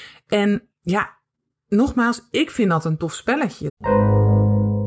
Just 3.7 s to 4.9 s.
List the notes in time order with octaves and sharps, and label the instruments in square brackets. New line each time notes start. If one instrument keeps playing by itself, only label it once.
[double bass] G#1 G#3 [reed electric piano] B4 C5 A#5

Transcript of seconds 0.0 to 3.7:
En ja, nogmaals, ik vind dat een tof spelletje.